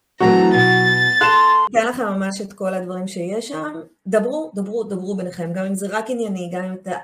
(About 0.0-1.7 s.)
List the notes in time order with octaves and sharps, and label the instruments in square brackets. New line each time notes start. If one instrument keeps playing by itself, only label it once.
[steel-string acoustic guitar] E3 A3 C4 [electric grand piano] F#3 F#4 [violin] A#5
[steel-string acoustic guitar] B2 [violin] A6
[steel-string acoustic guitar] A4 F5 [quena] C6 [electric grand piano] F#6 E7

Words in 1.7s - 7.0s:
אתן לכם ממש את כל הדברים שיש שם. דברו, דברו, דברו ביניכם, גם אם זה רק ענייני, גם אם אתה